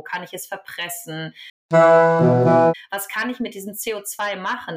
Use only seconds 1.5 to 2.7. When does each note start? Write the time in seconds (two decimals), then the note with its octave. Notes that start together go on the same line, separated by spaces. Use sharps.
1.73 E3
2.21 B2
2.45 E3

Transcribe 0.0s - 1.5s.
Kann ich es verpressen?